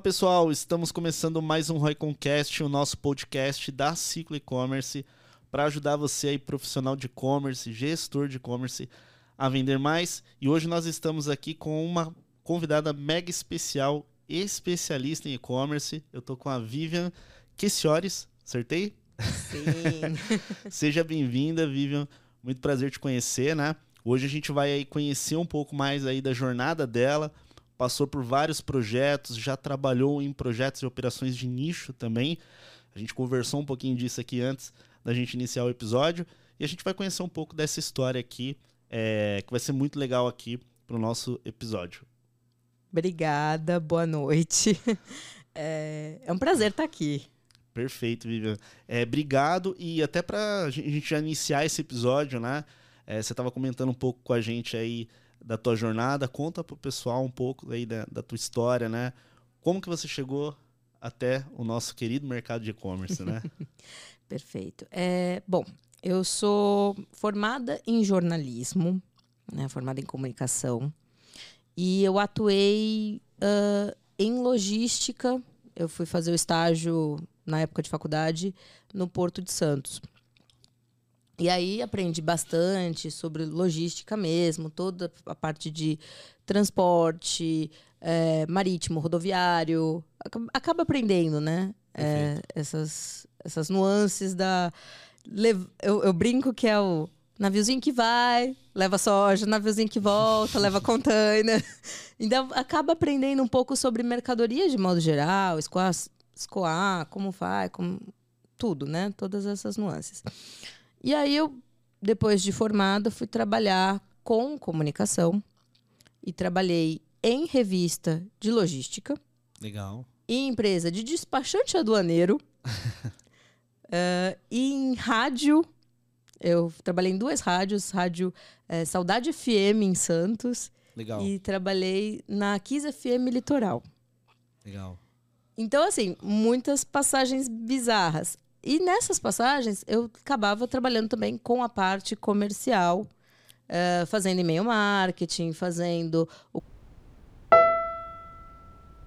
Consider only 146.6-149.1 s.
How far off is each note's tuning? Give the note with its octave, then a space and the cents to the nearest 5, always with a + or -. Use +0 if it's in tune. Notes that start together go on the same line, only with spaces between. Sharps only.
E5 +20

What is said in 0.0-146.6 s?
pessoal, estamos começando mais um Royconcast, o nosso podcast da Ciclo E-Commerce, para ajudar você aí, profissional de e-commerce, gestor de e-commerce, a vender mais. E hoje nós estamos aqui com uma convidada mega especial, especialista em e-commerce. Eu tô com a Vivian Quessiores, acertei? Sim. Seja bem-vinda, Vivian. Muito prazer te conhecer, né? Hoje a gente vai aí conhecer um pouco mais aí da jornada dela. Passou por vários projetos, já trabalhou em projetos e operações de nicho também. A gente conversou um pouquinho disso aqui antes da gente iniciar o episódio. E a gente vai conhecer um pouco dessa história aqui, é, que vai ser muito legal aqui para o nosso episódio. Obrigada, boa noite. É, é um prazer estar aqui. Perfeito, Vivian. É, obrigado. E até para a gente já iniciar esse episódio, né? É, você estava comentando um pouco com a gente aí da tua jornada. Conta pro pessoal um pouco aí da, da tua história, né? Como que você chegou até o nosso querido mercado de e-commerce, né? Perfeito. É, bom, eu sou formada em jornalismo, né, formada em comunicação, e eu atuei uh, em logística. Eu fui fazer o estágio na época de faculdade no Porto de Santos. E aí aprendi bastante sobre logística mesmo, toda a parte de transporte, é, marítimo, rodoviário. Acaba aprendendo, né? É, essas, essas nuances da. Eu, eu, brinco que é o naviozinho que vai, leva soja, naviozinho que volta, leva container. Então acaba aprendendo um pouco sobre mercadoria de modo geral, escoar, escoar como faz, como, tudo, né? Todas essas nuances. E aí eu, depois de formada, fui trabalhar com comunicação e trabalhei em revista de logística. Legal. Em empresa de despachante aduaneiro. uh, e em rádio. Eu trabalhei em duas rádios, rádio é, Saudade FM em Santos. Legal. E trabalhei na Kiss FM Litoral. Legal. Então, assim, muitas passagens bizarras. E nessas passagens eu acabava trabalhando também com a parte comercial, uh, fazendo e-mail marketing, fazendo o